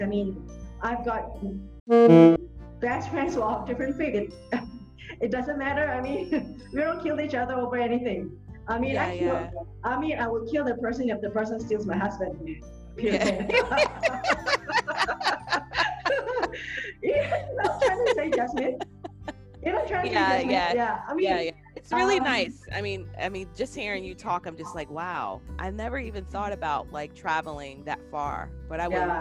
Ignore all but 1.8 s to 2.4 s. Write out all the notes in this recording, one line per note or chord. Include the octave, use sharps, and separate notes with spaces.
A#3
E3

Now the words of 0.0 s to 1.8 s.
I mean, I've got